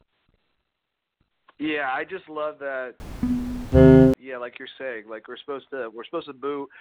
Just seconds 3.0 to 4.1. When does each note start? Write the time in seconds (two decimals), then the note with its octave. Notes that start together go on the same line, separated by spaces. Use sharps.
3.23 B3
3.74 D#2 C3 D#3